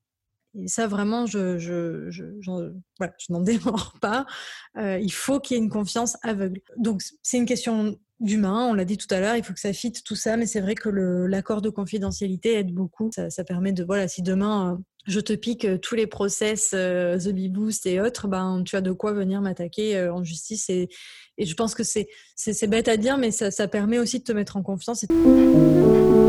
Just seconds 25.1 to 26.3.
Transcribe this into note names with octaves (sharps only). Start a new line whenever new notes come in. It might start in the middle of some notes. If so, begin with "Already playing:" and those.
Already playing: E4
C4
D#3
F4
A3 F#4
A3